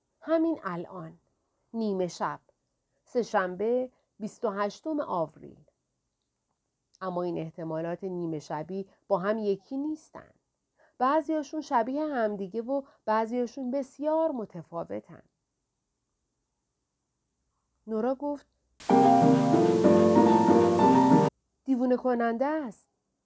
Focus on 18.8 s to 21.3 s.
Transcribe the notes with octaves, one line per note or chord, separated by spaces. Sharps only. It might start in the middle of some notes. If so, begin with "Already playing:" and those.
C3 G3 A#3 G5
F5
C3 D#3 G3 A#3
A2 F3 A3
G2 F3 A3 D5
A2 F3 A#3 A#5
A5
G2 F3 A#3
C3 G3 A#3 A5
A#5
D#3 G3 A#3 A5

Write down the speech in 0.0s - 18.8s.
همین الان. نیمه شب. سهشنبه 28 آوریل. اما این احتمالات نیمه شبی با هم یکی نیستن. بعضیاشون شبیه همدیگه و بعضیاشون بسیار متفاوتن. نورا گفت